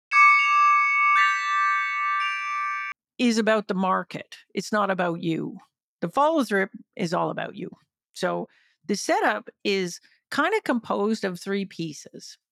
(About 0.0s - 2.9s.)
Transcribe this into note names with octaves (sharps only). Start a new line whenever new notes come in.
D6 G#6 C#7 E7
F7
G6 A6 B6 F7
D7 F7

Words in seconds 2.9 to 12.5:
is about the market. It's not about you. The follow through is all about you. So the setup is kind of composed of three pieces.